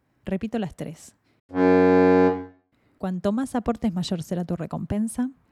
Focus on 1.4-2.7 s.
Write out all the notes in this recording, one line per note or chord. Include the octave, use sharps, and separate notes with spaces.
F#2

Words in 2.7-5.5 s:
Cuanto más aportes, mayor será tu recompensa.